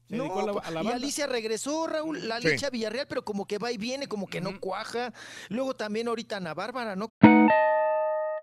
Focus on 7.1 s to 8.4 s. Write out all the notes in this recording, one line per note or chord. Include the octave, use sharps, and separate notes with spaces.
A3 D#4 B4 F5 F#5
D#5 A5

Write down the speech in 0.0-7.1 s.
Se No, dedicó a la, a la y. Alicia regresó, Raúl, la Sí. Licha Villarreal, pero como que va y viene, como que no cuaja. Luego también ahorita Ana Bárbara, ¿no?